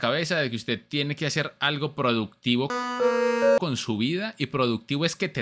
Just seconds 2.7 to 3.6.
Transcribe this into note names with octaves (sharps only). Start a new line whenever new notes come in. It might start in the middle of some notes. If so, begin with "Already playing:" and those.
Already playing: B3
A#3 B4
C#5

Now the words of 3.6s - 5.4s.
con su vida y productivo es que te